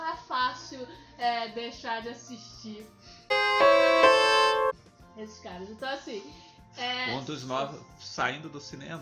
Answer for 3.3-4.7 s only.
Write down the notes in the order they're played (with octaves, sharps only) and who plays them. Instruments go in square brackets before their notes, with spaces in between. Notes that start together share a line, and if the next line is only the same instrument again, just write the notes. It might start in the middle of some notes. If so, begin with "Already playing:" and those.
Already playing: [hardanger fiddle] G#4 [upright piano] C5
[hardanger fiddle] E4 [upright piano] C#5
[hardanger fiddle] A4 [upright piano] C5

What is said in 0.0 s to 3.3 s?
é fácil é, deixar de assistir